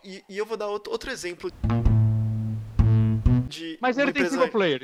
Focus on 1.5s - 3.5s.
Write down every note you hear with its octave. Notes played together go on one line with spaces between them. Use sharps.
A2
A#2
A2
A2
B2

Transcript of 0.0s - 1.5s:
e, e eu vou dar outro, outro exemplo